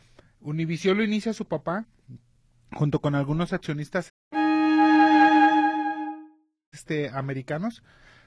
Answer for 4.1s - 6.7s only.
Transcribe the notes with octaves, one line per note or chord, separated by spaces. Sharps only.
D#4 G#5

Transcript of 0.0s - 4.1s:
Univisión lo inicia su papá, junto con algunos accionistas